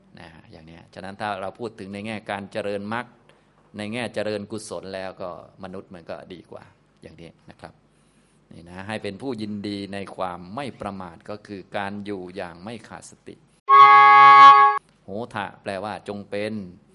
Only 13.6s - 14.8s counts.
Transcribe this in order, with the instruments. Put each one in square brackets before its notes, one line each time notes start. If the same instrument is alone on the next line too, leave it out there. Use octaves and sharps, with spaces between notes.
[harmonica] G#4 C#6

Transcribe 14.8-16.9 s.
โหทะแปลว่าจงเป็น